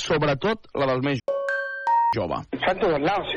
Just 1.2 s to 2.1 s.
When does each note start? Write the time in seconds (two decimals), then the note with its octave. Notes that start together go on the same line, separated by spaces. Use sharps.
1.28 C#5
1.49 G6
1.87 A#5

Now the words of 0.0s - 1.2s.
sobretot la del més